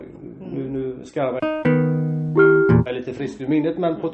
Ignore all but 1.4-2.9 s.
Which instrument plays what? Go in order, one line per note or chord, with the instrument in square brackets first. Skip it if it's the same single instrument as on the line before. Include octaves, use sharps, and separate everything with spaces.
[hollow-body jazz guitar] D#4
D#3 B3
[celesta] E4 G4 F6
[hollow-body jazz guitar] E2 A#2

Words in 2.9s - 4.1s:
jag lite friskt ur minnet men på ett